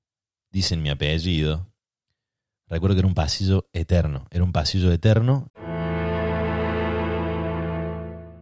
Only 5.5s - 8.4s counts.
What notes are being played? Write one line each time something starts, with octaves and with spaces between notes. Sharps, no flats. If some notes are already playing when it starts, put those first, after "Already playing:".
E2 A2 E3 F3 A3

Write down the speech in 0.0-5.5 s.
dicen mi apellido. Recuerdo que era un pasillo eterno, era un pasillo eterno